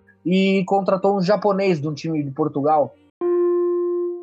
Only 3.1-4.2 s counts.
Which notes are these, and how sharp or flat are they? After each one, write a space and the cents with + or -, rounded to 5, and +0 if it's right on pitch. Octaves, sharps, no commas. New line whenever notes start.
F4 +10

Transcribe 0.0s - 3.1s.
e contratou um japonês de um time de Portugal.